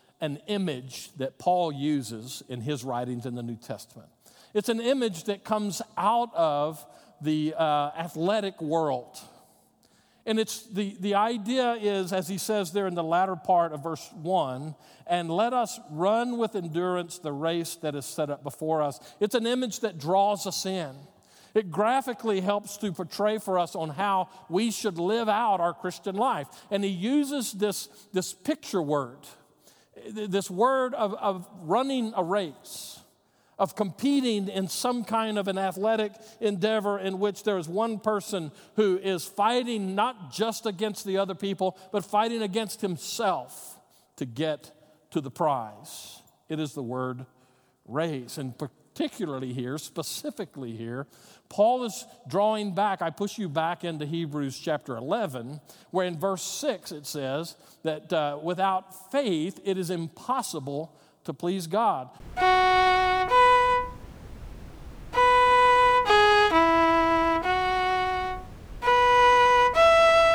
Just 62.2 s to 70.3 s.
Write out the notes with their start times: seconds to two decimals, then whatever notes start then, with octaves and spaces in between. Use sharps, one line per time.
62.39 F#4
63.29 B4
65.14 B4
66.06 G#4
66.53 E4
67.44 F#4
68.83 B4
69.76 E5